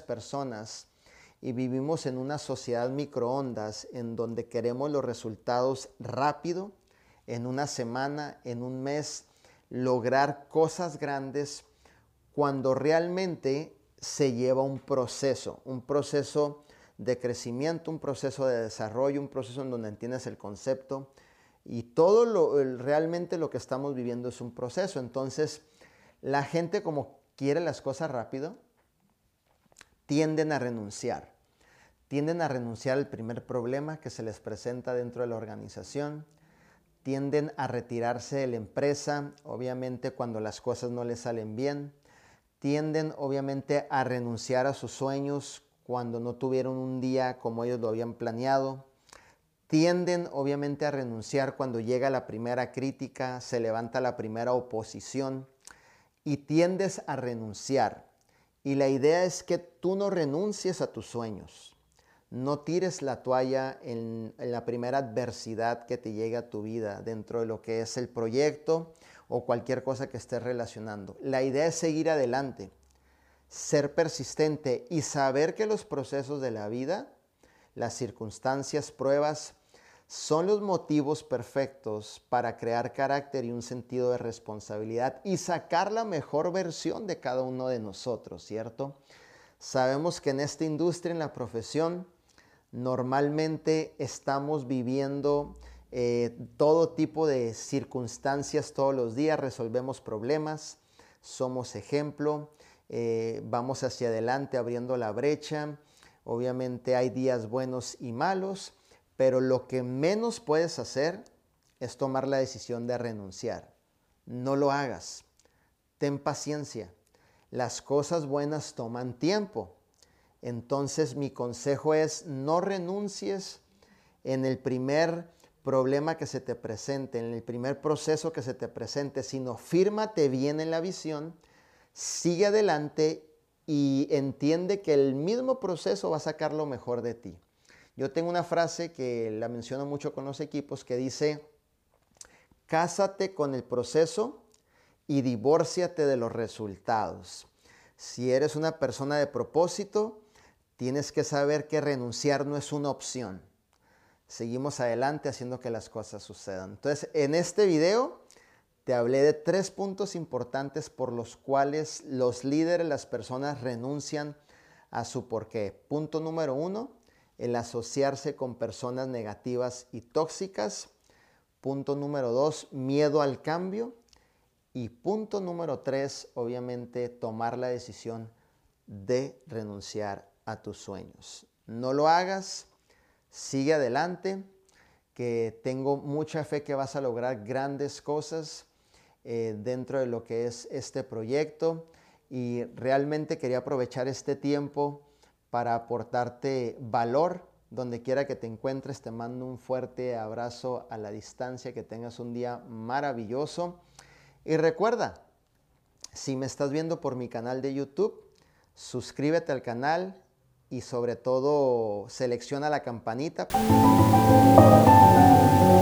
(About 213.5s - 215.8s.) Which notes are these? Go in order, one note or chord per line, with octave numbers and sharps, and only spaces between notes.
A3 G5
A1 A5
F#3 B5
A2 B5
A3 G5
A1 C5
F#3 C5
A2 D#5
G1 G5
G1 A5
F#3 G5
F#2 F#5
G1 G5
G1
F#3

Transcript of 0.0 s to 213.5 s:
personas, y vivimos en una sociedad microondas en donde queremos los resultados rápido, en una semana, en un mes, lograr cosas grandes, cuando realmente se lleva un proceso, un proceso de crecimiento, un proceso de desarrollo, un proceso en donde entiendes el concepto, y todo lo, realmente lo que estamos viviendo es un proceso. Entonces, la gente como quiere las cosas rápido, tienden a renunciar. Tienden a renunciar al primer problema que se les presenta dentro de la organización. tienden a retirarse de la empresa, obviamente cuando las cosas no les salen bien, tienden obviamente a renunciar a sus sueños cuando no tuvieron un día como ellos lo habían planeado, tienden obviamente a renunciar cuando llega la primera crítica, se levanta la primera oposición y tiendes a renunciar. Y la idea es que tú no renuncies a tus sueños. No tires la toalla en, la primera adversidad que te llegue a tu vida dentro de lo que es el proyecto o cualquier cosa que estés relacionando. La idea es seguir adelante, ser persistente y saber que los procesos de la vida, las circunstancias, pruebas, son los motivos perfectos para crear carácter y un sentido de responsabilidad y sacar la mejor versión de cada uno de nosotros, ¿cierto? Sabemos que en esta industria, en la profesión, Normalmente estamos viviendo eh, todo tipo de circunstancias todos los días, resolvemos problemas, somos ejemplo, eh, vamos hacia adelante abriendo la brecha. Obviamente hay días buenos y malos, pero lo que menos puedes hacer es tomar la decisión de renunciar. No lo hagas. Ten paciencia. Las cosas buenas toman tiempo. Entonces mi consejo es no renuncies en el primer problema que se te presente, en el primer proceso que se te presente, sino fírmate bien en la visión, sigue adelante y entiende que el mismo proceso va a sacar lo mejor de ti. Yo tengo una frase que la menciono mucho con los equipos que dice, cásate con el proceso y divórciate de los resultados. Si eres una persona de propósito, Tienes que saber que renunciar no es una opción. Seguimos adelante haciendo que las cosas sucedan. Entonces, en este video te hablé de tres puntos importantes por los cuales los líderes, las personas renuncian a su porqué. Punto número uno, el asociarse con personas negativas y tóxicas. Punto número dos, miedo al cambio. Y punto número tres, obviamente, tomar la decisión de renunciar a tus sueños. No lo hagas, sigue adelante, que tengo mucha fe que vas a lograr grandes cosas eh, dentro de lo que es este proyecto y realmente quería aprovechar este tiempo para aportarte valor donde quiera que te encuentres. Te mando un fuerte abrazo a la distancia, que tengas un día maravilloso. Y recuerda, si me estás viendo por mi canal de YouTube, suscríbete al canal, y sobre todo selecciona la campanita